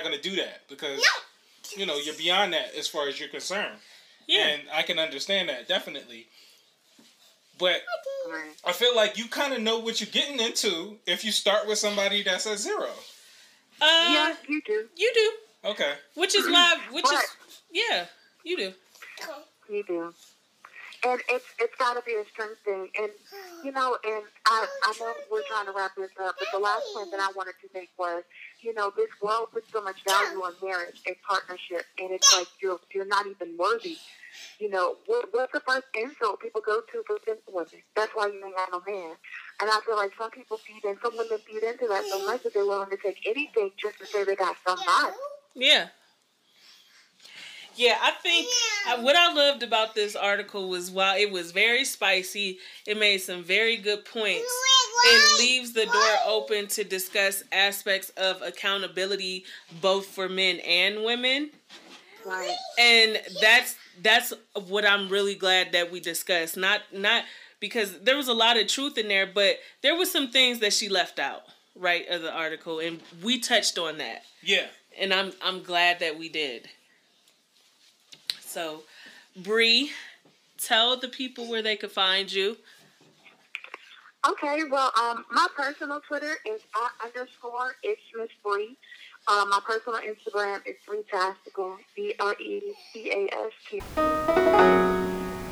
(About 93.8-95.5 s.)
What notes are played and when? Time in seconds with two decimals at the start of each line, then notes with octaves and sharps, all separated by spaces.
93.97 D#4
94.28 E4
94.36 F#4
94.46 E4
94.53 G#4
94.59 F#3 F#4